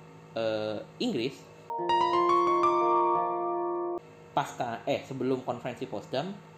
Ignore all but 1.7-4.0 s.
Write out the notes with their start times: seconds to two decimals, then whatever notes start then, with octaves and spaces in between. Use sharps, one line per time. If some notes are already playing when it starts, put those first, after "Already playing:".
Already playing: A#3 D#4
1.78 F3
1.89 A#5
2.01 B5
2.13 F3 C6
2.29 C#6
2.47 D#4 C#6
2.63 D6
2.81 A#3
3.15 F3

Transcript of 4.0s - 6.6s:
pasca eh sebelum konferensi Potsdam